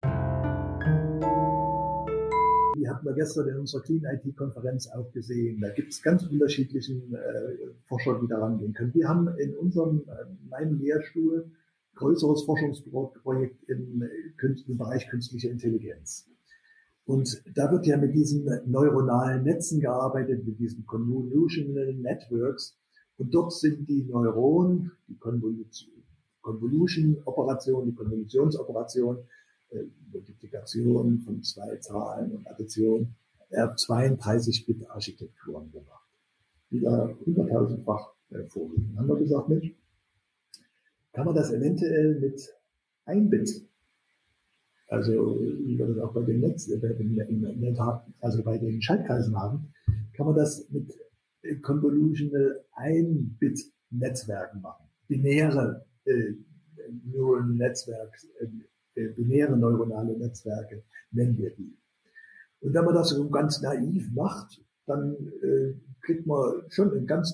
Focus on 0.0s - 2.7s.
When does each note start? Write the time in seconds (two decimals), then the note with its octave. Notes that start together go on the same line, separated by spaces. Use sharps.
0.03 C2 F2 C3
0.44 D4
0.81 D#3 G#6
1.21 E4 C#5 A5
2.07 A4
2.32 B5 C7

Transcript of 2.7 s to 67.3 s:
Die hatten wir gestern in unserer Clean IT-Konferenz auch gesehen. Da gibt es ganz unterschiedlichen äh, Forscher, die da rangehen können. Wir haben in unserem, äh, meinem Lehrstuhl größeres Forschungsprojekt im, Bereich künstliche Intelligenz. Und da wird ja mit diesen neuronalen Netzen gearbeitet, mit diesen Convolutional Networks. Und dort sind die Neuronen, die Convolution-Operation, die Konvolutionsoperation, äh, Multiplikation von zwei Zahlen und Addition, er 32-Bit-Architekturen gemacht. Wieder 100.000-fach äh, vorliegen. Haben wir gesagt, Mensch, kann man das eventuell mit ein Bit, also wie wir das auch bei den Netz, äh, also bei den Schaltkreisen haben, kann man das mit Convolutional Ein-Bit Netzwerken machen. Binäre äh, Neural Netzwerk, äh, äh, binäre neuronale Netzwerke nennen wir die. Und wenn man das so ganz naiv macht, dann äh, kriegt man schon einen ganz